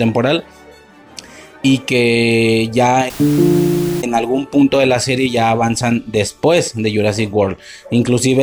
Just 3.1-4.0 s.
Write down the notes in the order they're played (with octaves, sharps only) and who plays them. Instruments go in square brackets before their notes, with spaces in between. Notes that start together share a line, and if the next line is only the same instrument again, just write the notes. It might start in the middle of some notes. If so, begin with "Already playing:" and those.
[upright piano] D3
F3